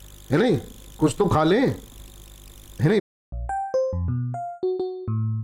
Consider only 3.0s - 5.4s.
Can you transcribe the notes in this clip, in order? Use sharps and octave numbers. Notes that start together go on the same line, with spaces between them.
A#1
G5
C5
F2
B2
F5
F#4
F#4
A2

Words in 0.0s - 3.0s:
है नहीं? कुछ तो खा लें। है नहीं?